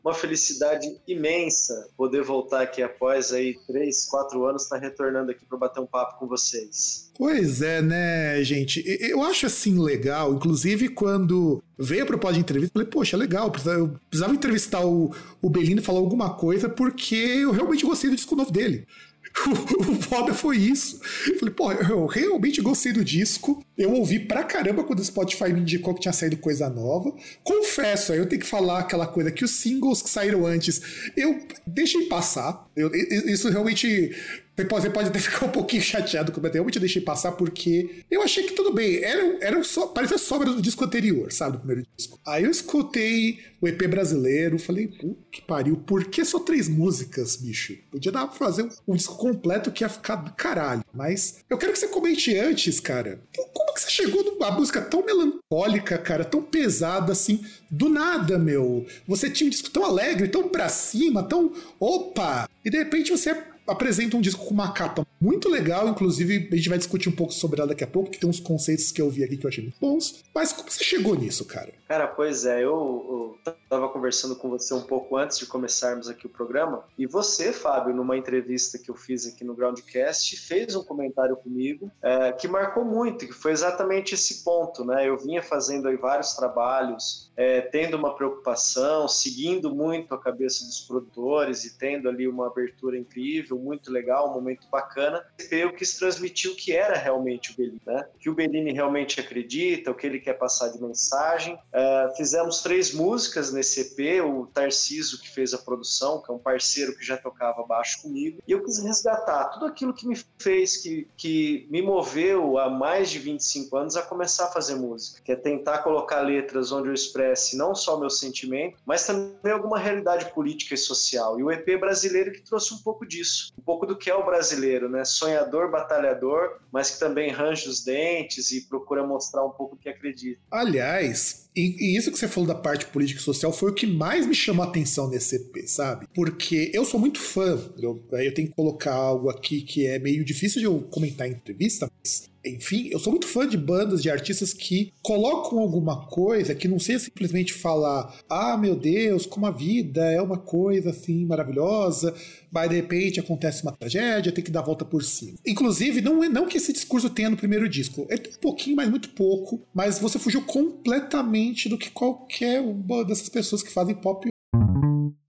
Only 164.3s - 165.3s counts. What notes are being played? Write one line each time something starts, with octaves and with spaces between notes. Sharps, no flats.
A#2
G#2
F#2
C#3
D3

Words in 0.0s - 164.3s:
Uma felicidade imensa poder voltar aqui após aí três, quatro anos, está retornando aqui para bater um papo com vocês. Pois é, né, gente? Eu acho assim legal, inclusive quando veio a proposta de entrevista, falei, poxa, legal, eu precisava entrevistar o, o Belino e falar alguma coisa, porque eu realmente gostei do disco novo dele. O, foda foi isso. Eu falei, pô, eu realmente gostei do disco. Eu ouvi pra caramba quando o Spotify me indicou que tinha saído coisa nova. Confesso, aí eu tenho que falar aquela coisa que os singles que saíram antes, eu deixei passar. Eu, isso realmente você pode até ficar um pouquinho chateado com eu realmente deixei passar porque eu achei que tudo bem. Era, era só, parecia sobra do disco anterior, sabe? Do primeiro disco. Aí eu escutei o EP brasileiro, falei, que pariu, por que só três músicas, bicho? Podia dar pra fazer um, um, disco completo que ia ficar do caralho. Mas eu quero que você comente antes, cara. Como que você chegou numa música tão melancólica, cara, tão pesada assim, do nada, meu? Você tinha um disco tão alegre, tão pra cima, tão. Opa! E de repente você apresenta um disco com uma capa muito legal, inclusive a gente vai discutir um pouco sobre ela daqui a pouco, que tem uns conceitos que eu vi aqui que eu achei muito bons. Mas como você chegou nisso, cara? Cara, pois é, eu, eu tava conversando com você um pouco antes de começarmos aqui o programa, e você, Fábio, numa entrevista que eu fiz aqui no Groundcast, fez um comentário comigo é, que marcou muito, que foi exatamente esse ponto, né? Eu vinha fazendo aí vários trabalhos, é, tendo uma preocupação, seguindo muito a cabeça dos produtores e tendo ali uma abertura incrível, muito legal, um momento bacana. Eu quis transmitir o que era realmente o Bellini, né? Que o Bellini realmente acredita, o que ele quer passar de mensagem. Uh, fizemos três músicas nesse EP, o Tarciso que fez a produção, que é um parceiro que já tocava baixo comigo, e eu quis resgatar tudo aquilo que me fez, que, que me moveu há mais de 25 anos a começar a fazer música, que é tentar colocar letras onde eu não só meu sentimento, mas também alguma realidade política e social. E o EP brasileiro que trouxe um pouco disso um pouco do que é o brasileiro, né? Sonhador, batalhador, mas que também range os dentes e procura mostrar um pouco o que acredita. Aliás, e, e, isso que você falou da parte política e social foi o que mais me chamou a atenção nesse EP, sabe? Porque eu sou muito fã, eu, eu tenho que colocar algo aqui que é meio difícil de eu comentar em entrevista, mas enfim, eu sou muito fã de bandas, de artistas que colocam alguma coisa que não seja simplesmente falar, ah, meu Deus, como a vida é uma coisa assim maravilhosa, mas de repente acontece uma tragédia, tem que dar a volta por cima. Inclusive, não é não que esse discurso tenha no primeiro disco, é um pouquinho, mas muito pouco, mas você fugiu completamente do que qualquer uma dessas pessoas que fazem pop